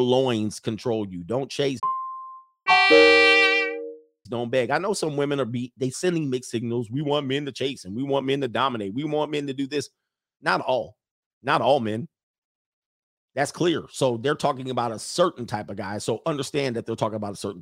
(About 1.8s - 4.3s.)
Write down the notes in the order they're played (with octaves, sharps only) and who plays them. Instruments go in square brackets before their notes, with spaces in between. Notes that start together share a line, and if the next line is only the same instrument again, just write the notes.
[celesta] C6
[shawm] G4 [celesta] F#5 A5 C#6
[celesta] D#4 A#4 C#5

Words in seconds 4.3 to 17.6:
don't beg. I know some women are be they sending mixed signals. We want men to chase and we want men to dominate. We want men to do this. Not all, not all men. That's clear. So they're talking about a certain type of guy. So understand that they're talking about a certain